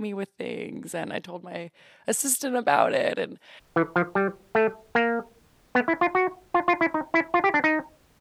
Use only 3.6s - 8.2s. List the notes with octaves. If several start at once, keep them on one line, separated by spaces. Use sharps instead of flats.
E3
F3
G3
A3
A#3
B3
E4
F4
F#4
F4
F4
E4
D#4
E4
F4
G4
D4
D#4